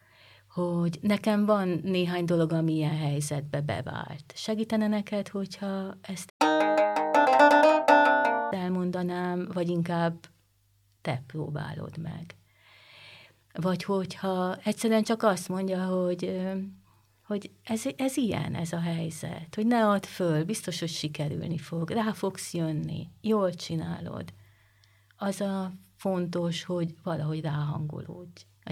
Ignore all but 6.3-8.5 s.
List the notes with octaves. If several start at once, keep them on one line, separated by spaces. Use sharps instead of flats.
D#3 D#4
G#3
G#3
D#3
C3 D4
C4
C3
D4
C3 D4
D#4
C3
C3 D4
C3
A#3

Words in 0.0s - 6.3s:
hogy nekem van néhány dolog, ami ilyen helyzetbe bevált. Segítene neked, hogyha ezt